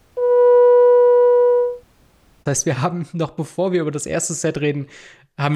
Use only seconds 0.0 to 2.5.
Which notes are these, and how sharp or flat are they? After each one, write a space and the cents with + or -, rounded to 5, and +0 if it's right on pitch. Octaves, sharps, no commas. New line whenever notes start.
B4 -20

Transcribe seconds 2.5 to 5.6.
heißt, wir haben noch, bevor wir über das erste Set reden, haben